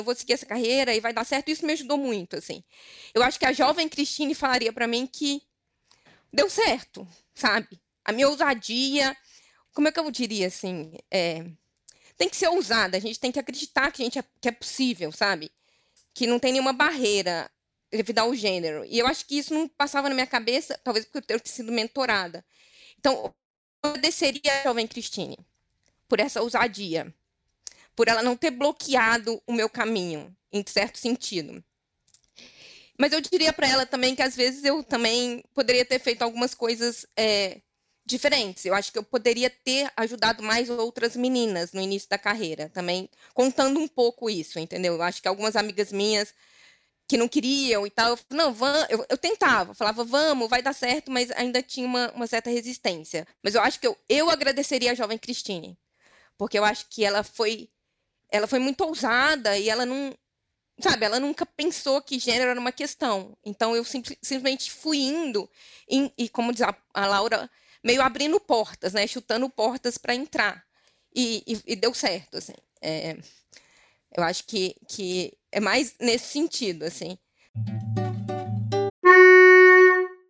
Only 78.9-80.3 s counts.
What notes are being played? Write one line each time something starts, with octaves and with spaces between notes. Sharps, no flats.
F#4